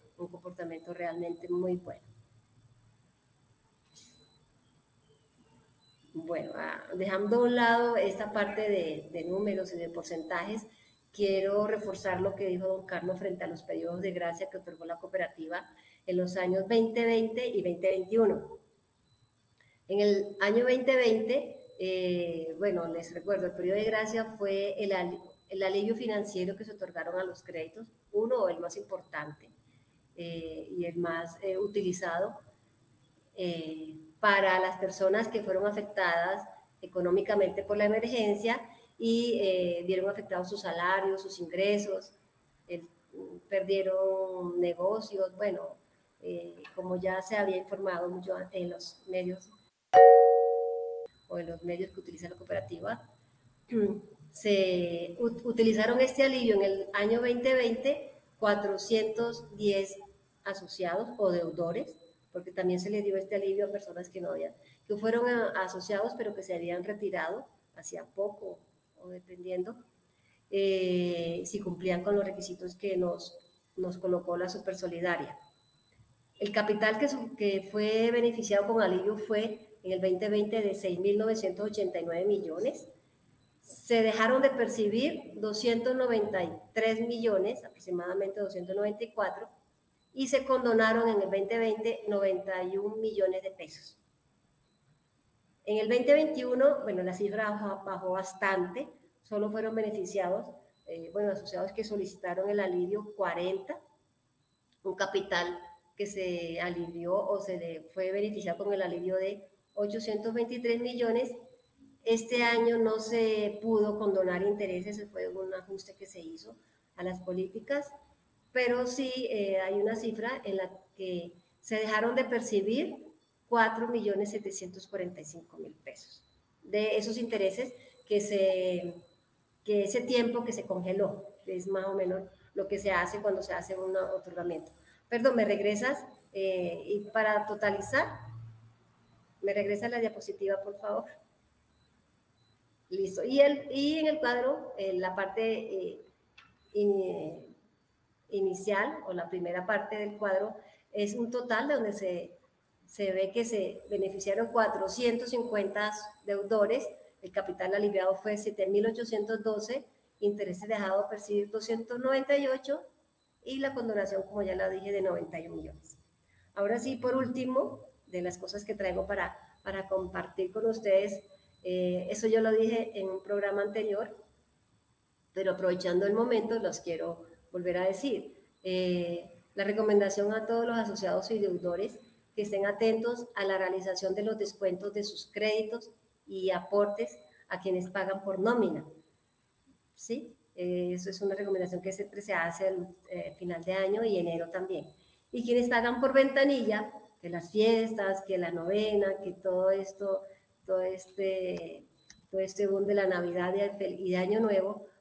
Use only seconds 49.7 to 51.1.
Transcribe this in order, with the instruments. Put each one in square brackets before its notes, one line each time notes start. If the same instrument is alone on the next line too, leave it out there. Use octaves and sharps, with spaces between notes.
[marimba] A#4 C#5 F#5